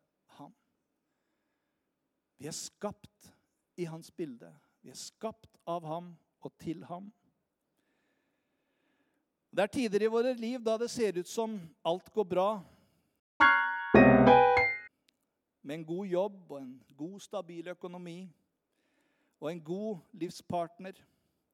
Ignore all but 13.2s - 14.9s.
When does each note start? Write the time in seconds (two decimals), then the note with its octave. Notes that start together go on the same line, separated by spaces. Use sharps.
13.40 A#5 C#6 F6 F#6 G#6 C7
13.94 C#2 C3 B3 C#5 A#6 D#7
14.27 B4 G5 G#5
14.57 C7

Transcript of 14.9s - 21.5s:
med en god jobb og en god, stabil økonomi og en god livspartner.